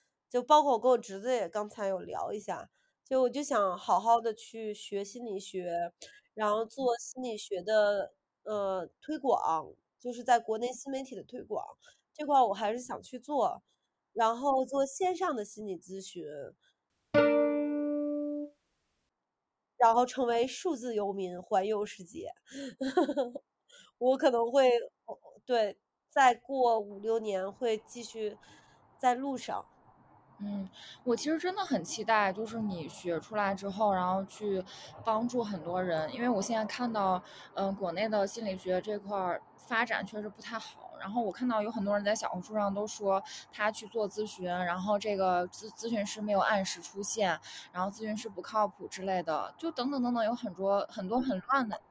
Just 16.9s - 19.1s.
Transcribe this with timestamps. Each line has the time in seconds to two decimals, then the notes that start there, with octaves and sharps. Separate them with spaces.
17.14 D4 A#4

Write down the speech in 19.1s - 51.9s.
然后成为数字游民，环游世界。我可能会对，再过五六年会继续在路上。嗯，我其实真的很期待，就是你学出来之后，然后去帮助很多人，因为我现在看到，嗯，国内的心理学这块发展确实不太好。然后我看到有很多人在小红书上都说他去做咨询，然后这个咨咨询师没有按时出现，然后咨询师不靠谱之类的，就等等等等，有很多很多很乱的。